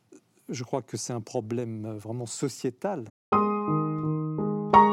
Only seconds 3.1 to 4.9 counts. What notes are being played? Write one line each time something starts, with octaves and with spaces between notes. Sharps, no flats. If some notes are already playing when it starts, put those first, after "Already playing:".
G#3 C6 D#6
D#3
D#3
G#3
G#3 A#5 C#6